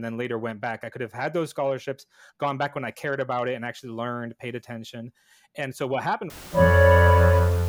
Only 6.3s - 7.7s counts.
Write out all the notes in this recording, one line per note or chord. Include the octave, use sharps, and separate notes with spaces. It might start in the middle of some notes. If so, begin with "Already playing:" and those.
F2 C#5 D5 B5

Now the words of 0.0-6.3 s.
then later went back, I could have had those scholarships, gone back when I cared about it, and actually learned, paid attention. And so what happened